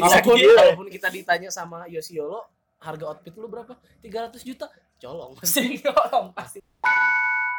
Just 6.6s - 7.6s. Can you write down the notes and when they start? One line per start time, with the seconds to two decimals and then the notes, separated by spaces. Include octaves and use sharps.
6.84 A5 B5 F#6 C#7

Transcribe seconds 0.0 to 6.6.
bisa Kalaupun, kieu. kalaupun kita ditanya sama Yosiolo, harga outfit lu berapa? 300 juta. Colong pasti Tenolong pasti